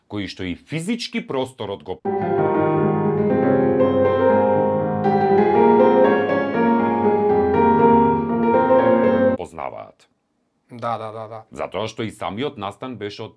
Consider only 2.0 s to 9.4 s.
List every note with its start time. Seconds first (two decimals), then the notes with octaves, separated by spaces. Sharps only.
2.05 G#2 G3 G4
2.21 F3 F4
2.30 G3
2.38 D#3 D#4
2.55 D#3 G3 D#4
2.74 G3
2.80 G#2 G#3
3.05 G2 G#3
3.17 G#3
3.30 C3 F3 C4
3.42 C#3 C#4
3.55 F3
3.79 G2 C4 C5
4.05 G3 C4 C5
4.19 A#4
4.29 G#2 G#3 G#4
4.55 D#3
4.80 G#2
5.04 G#2 G3 G4
5.21 G3 G4
5.30 F3
5.38 G#3 G#4
5.54 F3 A#3 A#4
5.79 G#2 C4 C5
6.04 G#2 C#4 C#5
6.29 F3 C#4 C#5
6.54 F3 A#3 A#4
6.79 G#2 G#3 G#4
7.04 G3 G#3 G#4
7.29 F2 G3 G4
7.54 D#3 A#3 A#4
7.79 F2 A#3 A#4
8.04 A#2
8.29 F3 A#3 A#4
8.43 A#4
8.54 F3 C4 C5
8.70 C5
8.79 A#2 C#4 C#5
9.04 G2 C4 C5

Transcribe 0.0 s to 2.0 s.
кои што и физички просторот го